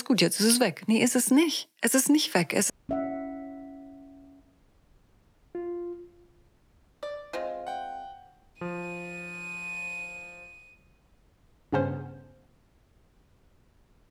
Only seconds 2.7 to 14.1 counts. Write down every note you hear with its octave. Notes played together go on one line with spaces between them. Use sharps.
C#4 E5 F#5
F4
D5
G#3 C4 F4
F#5 G5
F3 D#7
G2 C#3 B3 C#4 C5